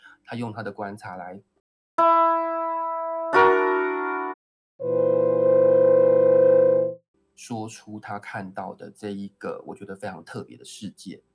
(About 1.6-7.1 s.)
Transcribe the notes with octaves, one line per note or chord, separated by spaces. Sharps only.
E4
D4 F#4 A#4
A#2 E3 B4 C5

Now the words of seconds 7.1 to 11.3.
说出他看到的这一个我觉得非常特别的世界。